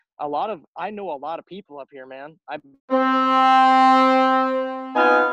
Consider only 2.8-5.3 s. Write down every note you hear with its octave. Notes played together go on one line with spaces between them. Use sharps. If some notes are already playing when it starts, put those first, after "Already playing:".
C4
B3 D#4 F4 G#5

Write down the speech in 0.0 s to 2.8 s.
a lot of, I know a lot of people up here, man. I